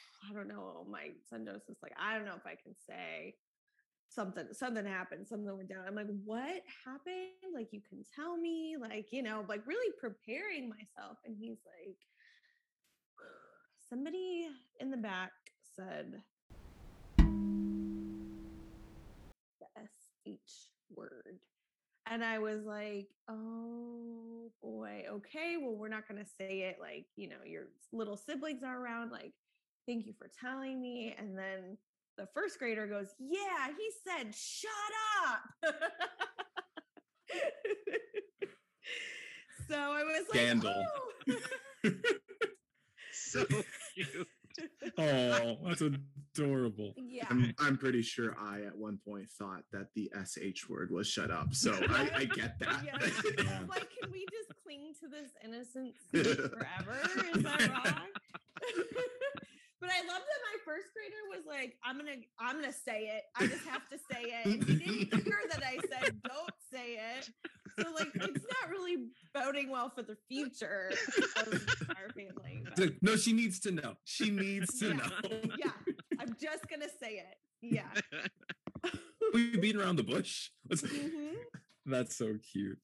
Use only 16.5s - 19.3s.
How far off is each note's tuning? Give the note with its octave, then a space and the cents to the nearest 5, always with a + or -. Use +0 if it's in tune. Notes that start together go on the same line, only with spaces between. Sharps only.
G#3 -40 E4 -25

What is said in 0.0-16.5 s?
I don't know. My son Joseph's like, I don't know if I can say something, something happened, something went down. I'm like, what happened? Like, you can tell me, like, you know, like really preparing myself. And he's like, somebody in the back said